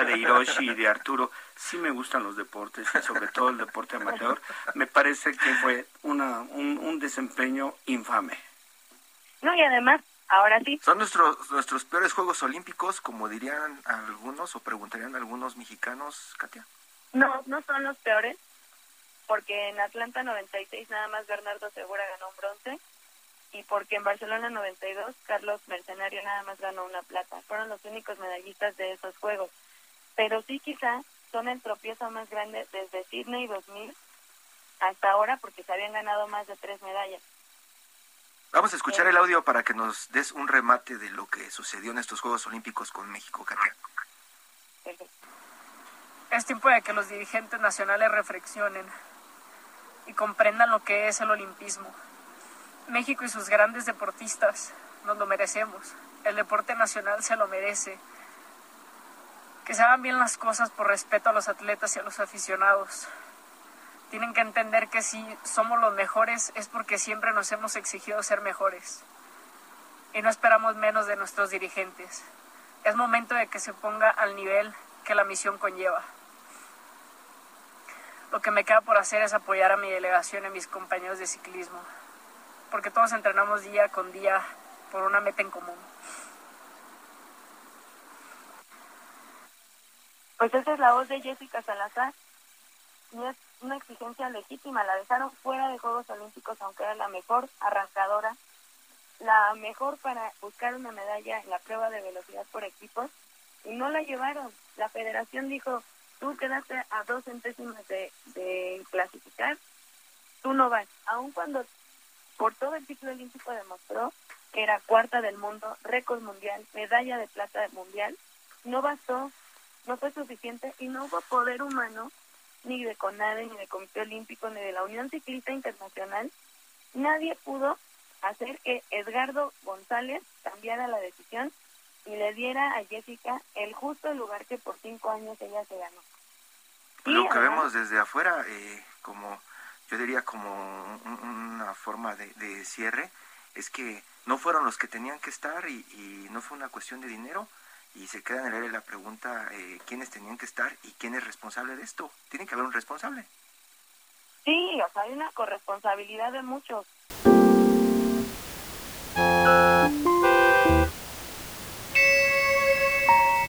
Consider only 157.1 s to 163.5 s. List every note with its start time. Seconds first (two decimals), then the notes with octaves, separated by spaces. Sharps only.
157.25 G3 A3 A#3 C4 F4 G4
159.16 F2 G#5
159.45 C5 E6 F#6
159.82 D4
160.05 F4 C6
160.23 G4 B4 C5
160.65 D#2 E4
161.95 C#5 B6 C#7 E7
163.09 A#5